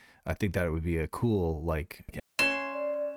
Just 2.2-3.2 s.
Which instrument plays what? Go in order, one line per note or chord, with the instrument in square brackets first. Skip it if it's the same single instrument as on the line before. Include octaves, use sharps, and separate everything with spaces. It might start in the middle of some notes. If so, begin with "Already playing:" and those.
[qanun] C#4 [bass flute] E5 [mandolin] C6 [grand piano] E7
[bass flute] D5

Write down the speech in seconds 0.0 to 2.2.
I think that it would be a cool, like, Yeah.